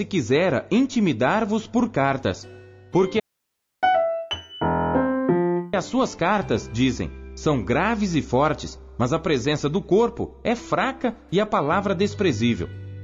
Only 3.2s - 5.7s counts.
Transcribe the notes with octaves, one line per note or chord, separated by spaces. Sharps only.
F#5
E5
F#7
E1
C4
F3